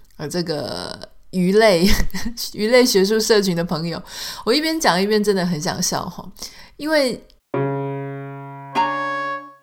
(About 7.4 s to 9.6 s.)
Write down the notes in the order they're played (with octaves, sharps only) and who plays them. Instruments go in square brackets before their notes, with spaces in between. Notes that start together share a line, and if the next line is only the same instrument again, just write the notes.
[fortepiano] C#3
[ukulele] D4 G#5 A#5 [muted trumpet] C#5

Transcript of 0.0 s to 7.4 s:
呃这个鱼类鱼类学术社群的朋友。我一边讲一边真的很想笑哈，因为